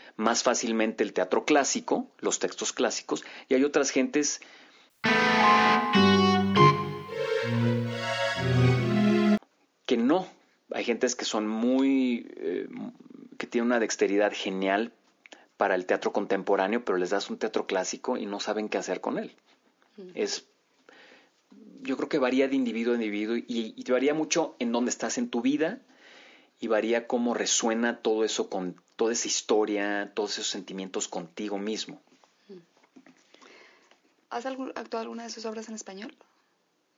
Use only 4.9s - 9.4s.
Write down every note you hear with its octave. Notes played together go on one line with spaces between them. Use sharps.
A3 B3
G#5 C6
G2 F#4
D2 D3 F4 G#4 C6
A4 A#4 C5 C#5
A#2 B4
C#5 E5 F5 A#5 F#6 G#6
F2 B2 G4 F#5 C#6 D#6
G#3 F4 E5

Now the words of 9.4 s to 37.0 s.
que no. Hay gentes que son muy, eh, que tienen una dexteridad genial para el teatro contemporáneo, pero les das un teatro clásico y no saben qué hacer con él. Es, yo creo que varía de individuo a individuo y, y varía mucho en dónde estás en tu vida, y varía cómo resuena todo eso con toda esa historia, todos esos sentimientos contigo mismo. ¿Has actuado alguna de sus obras en español?